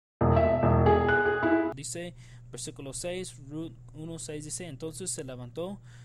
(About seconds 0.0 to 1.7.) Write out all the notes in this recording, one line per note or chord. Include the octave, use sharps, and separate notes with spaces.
E1
E5
E1
G#4
F#6
G#4
E4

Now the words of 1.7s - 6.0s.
Dice, versículo 6, Ruth 1.6 dice, entonces se levantó